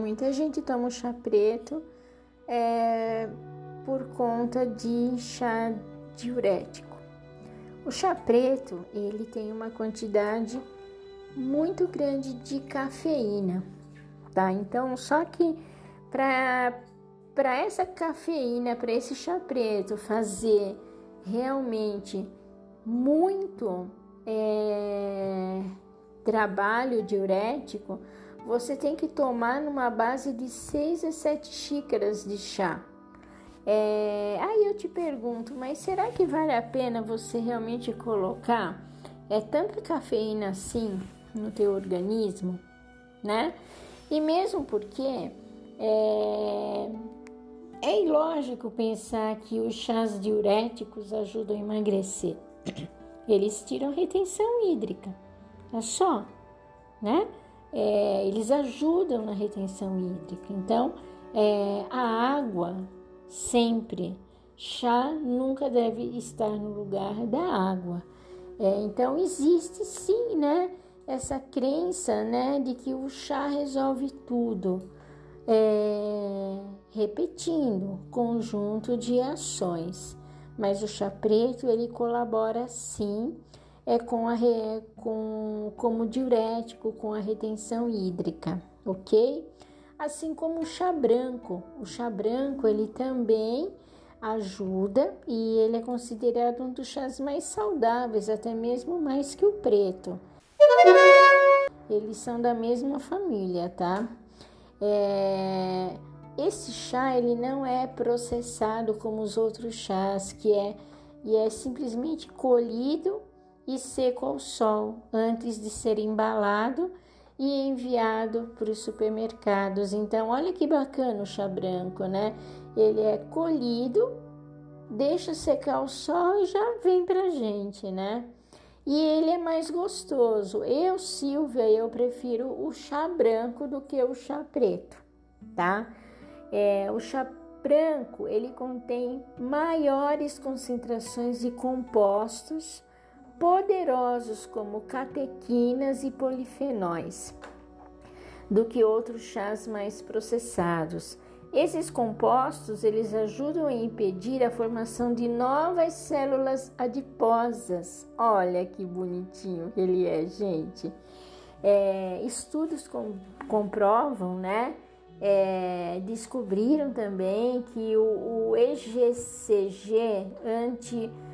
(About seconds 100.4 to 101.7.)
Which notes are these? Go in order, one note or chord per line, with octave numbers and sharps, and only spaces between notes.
D5
B4
F5
F#4
C#5